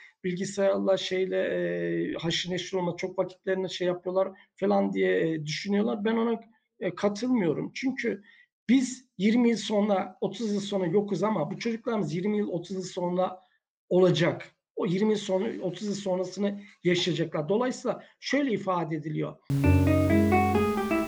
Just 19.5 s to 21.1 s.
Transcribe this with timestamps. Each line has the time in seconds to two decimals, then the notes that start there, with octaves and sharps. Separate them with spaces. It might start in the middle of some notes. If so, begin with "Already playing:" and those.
Already playing: C#3
19.64 F#2 D4
19.87 D#4
20.10 G#3 E4
20.32 F#4
20.54 A3 G#4
20.77 G4
20.91 E4